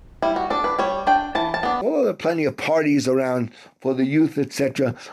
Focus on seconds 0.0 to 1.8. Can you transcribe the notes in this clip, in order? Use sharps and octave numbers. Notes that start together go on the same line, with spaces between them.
G3 E4
F#4
D4 A4
B4
G3 C#5
D4 G5
E3 A5
A5
B3 D4